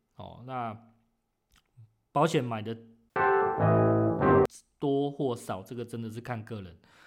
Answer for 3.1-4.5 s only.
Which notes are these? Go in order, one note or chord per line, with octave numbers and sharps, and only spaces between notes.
G4 A4 C5 F#5
A1 E3 D#5
G1 D#2 F#3 C4 G4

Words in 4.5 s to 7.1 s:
多或少，这个真的是看个人。